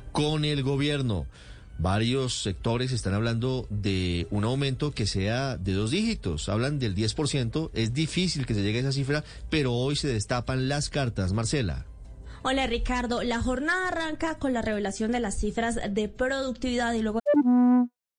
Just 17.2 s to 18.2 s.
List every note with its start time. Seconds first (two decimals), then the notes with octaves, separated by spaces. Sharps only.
17.26 D5
17.35 D4
17.44 B3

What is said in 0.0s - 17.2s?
con el gobierno. Varios sectores están hablando de un aumento que sea de dos dígitos. Hablan del 10%. Es difícil que se llegue a esa cifra, pero hoy se destapan las cartas. Marcela. Hola Ricardo, la jornada arranca con la revelación de las cifras de productividad y luego